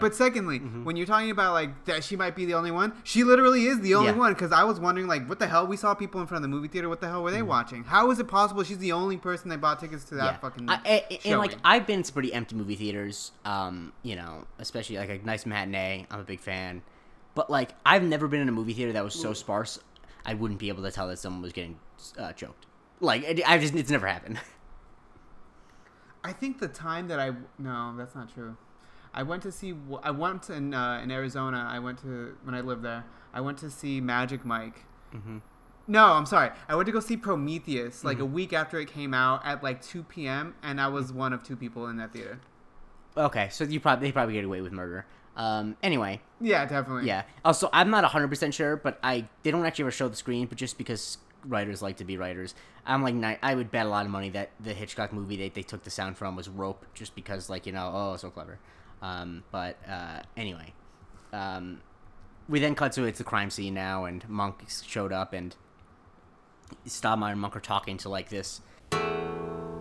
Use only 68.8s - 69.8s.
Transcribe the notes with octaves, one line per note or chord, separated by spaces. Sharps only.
E2 A3 F#4 D5 E5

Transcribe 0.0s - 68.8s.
But secondly, when you're talking about like that, she might be the only one. She literally is the only Yeah. one because I was wondering like, what the hell? We saw people in front of the movie theater. What the hell were they watching? How is it possible she's the only person that bought tickets to that Mm-hmm. yeah, fucking? I, I- and like? I've been to pretty empty movie theaters. Um, you know, especially like a nice matinee. I'm a big fan, but like I've never been in a movie theater that was so sparse. I wouldn't be able to tell that someone was getting uh, choked. Like I just it's never happened. I think the time that I no, that's not true. I went to see. I went in uh, in Arizona. I went to when I lived there. I went to see Magic Mike. Mhm. No, I'm sorry. I went to go see Prometheus like a Mm-hmm. week after it came out at like 2 p.m. and I was one of two people in that theater. okay, so you probably they probably get away with murder. Um, anyway, Yeah, definitely. Yeah. Also, I'm not 100% sure, but I they don't actually ever show the screen, but just because writers like to be writers, I'm like I would bet a lot of money that the Hitchcock movie they, they took the sound from was Rope just because like, you know, oh, so clever. Um, but uh, anyway, um, we then cut to it's the crime scene now and Monk showed up and Stottlemeyer and Monk are talking to like this